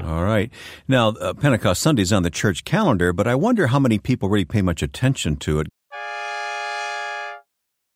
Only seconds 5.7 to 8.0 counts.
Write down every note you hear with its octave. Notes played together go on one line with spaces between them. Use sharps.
G#4 D5 F5 G#5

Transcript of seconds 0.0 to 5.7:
All right. Now, uh, Pentecost Sunday is on the church calendar, but I wonder how many people really pay much attention to it.